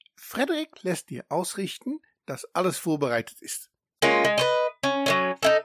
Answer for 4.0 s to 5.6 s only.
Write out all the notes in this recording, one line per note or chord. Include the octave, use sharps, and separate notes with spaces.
G#3 A#3 C#4 F4
G#3
B4 C5 D#5
C#4
F#3 B3 C#4
D#4 E4 A4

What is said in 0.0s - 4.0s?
Frederik lässt dir ausrichten, dass alles vorbereitet ist.